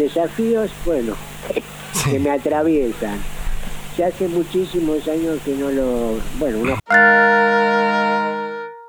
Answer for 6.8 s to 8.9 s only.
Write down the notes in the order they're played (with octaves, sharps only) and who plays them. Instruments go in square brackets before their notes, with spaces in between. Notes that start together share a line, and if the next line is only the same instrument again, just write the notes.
[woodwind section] D#3 G#3 [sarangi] A#4 [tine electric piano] F5 [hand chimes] F6 F#6 A6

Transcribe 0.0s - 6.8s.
desafíos, bueno, que me atraviesan. Ya hace muchísimos años que no lo, bueno, unos